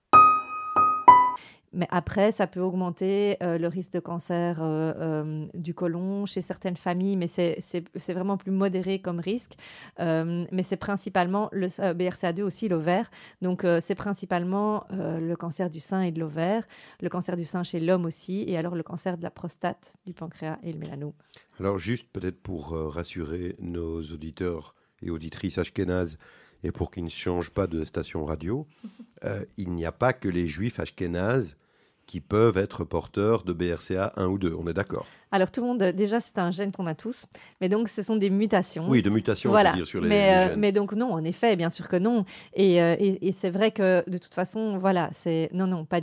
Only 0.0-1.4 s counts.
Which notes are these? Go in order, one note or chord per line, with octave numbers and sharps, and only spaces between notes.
D#6
D#6
B5